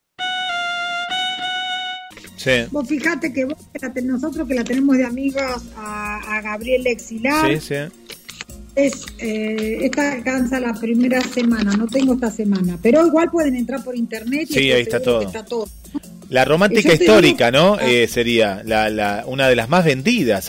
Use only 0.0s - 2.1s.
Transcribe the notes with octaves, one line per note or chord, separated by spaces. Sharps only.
F#5
F5
F#5
F#5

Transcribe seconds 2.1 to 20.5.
Sí. Vos fijate que vos, nosotros que la tenemos de amigos a, Gabriel Exilar. Sí, sí. Es, eh, esta alcanza la primera semana, no tengo esta semana, pero igual pueden entrar por internet. Y sí, ahí está todo. está todo. La romántica histórica, ¿no? Ah. Eh, sería la, la, una de las más vendidas.